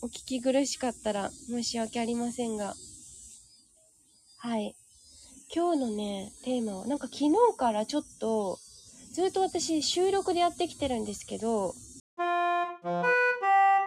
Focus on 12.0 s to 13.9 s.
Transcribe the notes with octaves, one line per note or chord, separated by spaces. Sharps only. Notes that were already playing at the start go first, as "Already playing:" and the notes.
F4
F3
B4
G4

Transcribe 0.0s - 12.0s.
お聞き苦しかったら申し訳ありませんが。はい。今日のね、テーマは、なんか昨日からちょっと、ずっと私収録でやってきてるんですけど、